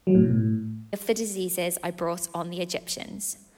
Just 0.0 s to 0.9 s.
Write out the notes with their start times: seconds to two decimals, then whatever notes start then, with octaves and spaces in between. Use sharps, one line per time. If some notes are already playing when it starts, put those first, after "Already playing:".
0.07 F#3
0.15 A2
0.23 B2
0.30 A2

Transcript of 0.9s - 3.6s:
of the diseases I brought on the Egyptians,